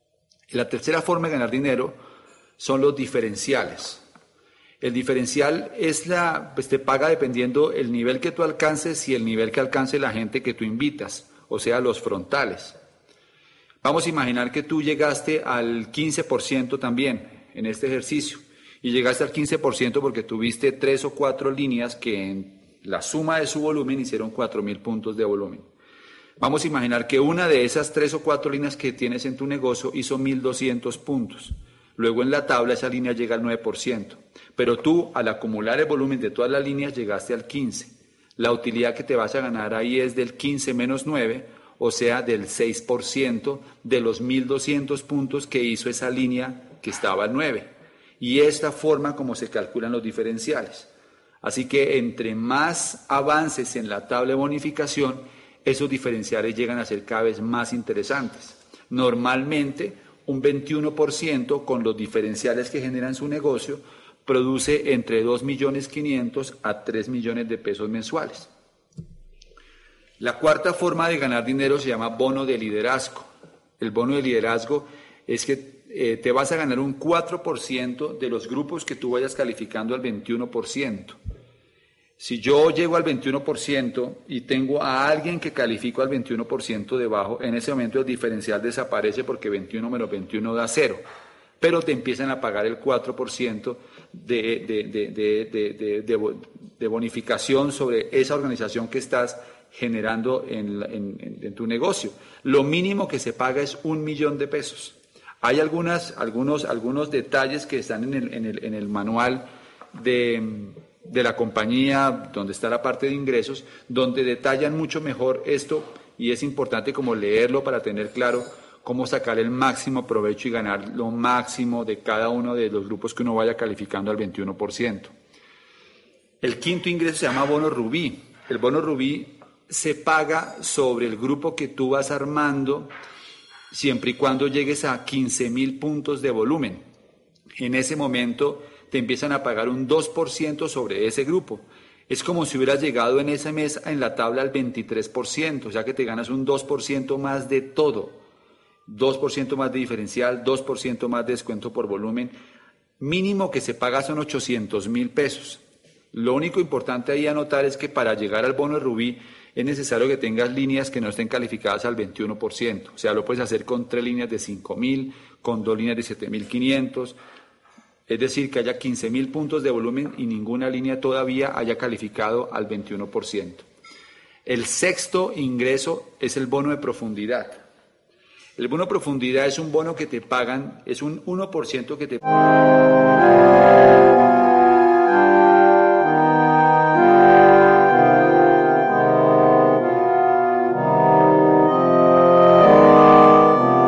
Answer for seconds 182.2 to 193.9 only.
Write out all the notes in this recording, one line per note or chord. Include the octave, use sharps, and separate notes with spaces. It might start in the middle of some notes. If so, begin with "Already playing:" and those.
C3 D#3 G#3 C4 G5
C3 G3 B3 F4 G#5
B2 B3 F4
G3 D4 F4 G5
D#3 B3 D#4
D3 G3 B3 F4
C3 D#3 B3 F4
C3 D#3 G#3 B3
B2 B3 F4
C3 D#3 G3 B3 D#4
C3 F3 C4 D#5
D#3 G#3 B3 D5
C3 F3 B3